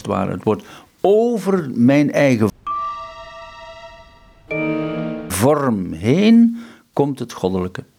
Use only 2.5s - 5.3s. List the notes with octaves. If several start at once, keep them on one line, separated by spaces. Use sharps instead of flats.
E5 A#5 D6
D#3 E3 A#3 A4 D5 D#5 D7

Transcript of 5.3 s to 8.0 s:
vorm heen komt het goddelijke.